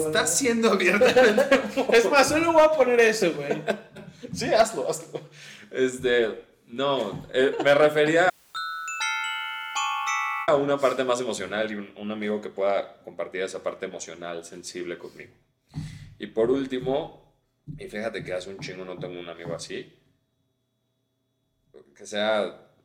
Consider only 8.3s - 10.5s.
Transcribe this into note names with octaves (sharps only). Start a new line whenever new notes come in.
E6 F#6
E7
A5 F6 A6 C7 C#7 G7
F#7
G#5 A5 C#6 D6 D#7 E7
D6 E6 B6 C#7 D7 E7